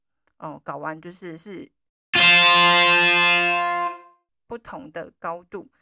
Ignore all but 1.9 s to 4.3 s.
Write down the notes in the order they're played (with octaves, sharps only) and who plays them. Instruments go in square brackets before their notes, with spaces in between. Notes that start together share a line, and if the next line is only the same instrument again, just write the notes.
[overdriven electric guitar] F4 C5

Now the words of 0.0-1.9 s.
哦睾丸就是是